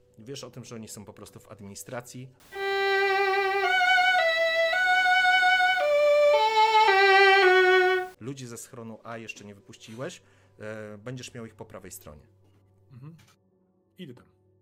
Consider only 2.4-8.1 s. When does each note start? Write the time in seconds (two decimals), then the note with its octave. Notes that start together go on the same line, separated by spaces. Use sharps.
2.56 G4
3.63 F#5
4.18 E5
4.72 F#5
5.80 D5
6.34 A4
6.88 G4
7.42 F#4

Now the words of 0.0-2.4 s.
wiesz o tym, że oni są po prostu w administracji.